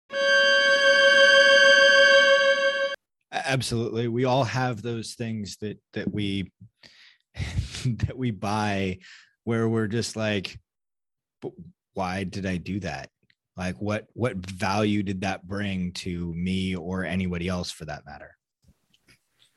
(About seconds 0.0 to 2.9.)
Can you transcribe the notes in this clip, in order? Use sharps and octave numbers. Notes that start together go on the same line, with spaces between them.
C#5 G6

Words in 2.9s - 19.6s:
Absolutely. We all have those things that that we that we buy where we're just like, why did I do that? Like what what value did that bring to me or anybody else for that matter?